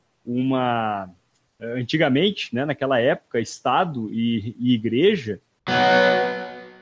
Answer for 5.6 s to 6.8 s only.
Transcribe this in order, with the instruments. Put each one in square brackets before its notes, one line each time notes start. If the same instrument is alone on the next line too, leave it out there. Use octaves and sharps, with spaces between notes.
[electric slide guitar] F#3 B3